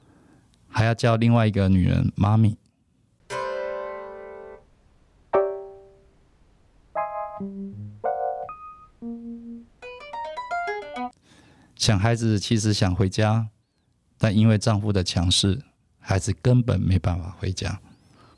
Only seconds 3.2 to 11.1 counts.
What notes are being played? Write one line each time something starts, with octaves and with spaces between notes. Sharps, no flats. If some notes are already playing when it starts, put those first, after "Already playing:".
G3 A3 B4 C5
G4 C#5 D5 E5 G5 A#5
D#5 E5 G#5 C6 D#6
G3
G#2
A#4 C5 D5 F5 F#5
D#6
A#3
B4
D5
A#5
D#4
B5
F5
G#4
D4
B3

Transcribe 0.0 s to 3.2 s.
还要叫另外一个女人妈咪。